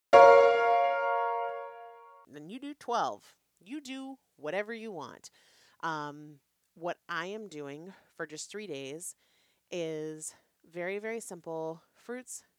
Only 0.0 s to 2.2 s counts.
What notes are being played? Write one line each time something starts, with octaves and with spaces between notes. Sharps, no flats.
A#4 C#5 F5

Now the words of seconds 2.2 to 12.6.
Then you do 12. You do whatever you want. Um, what I am doing for just three days is very, very simple fruits,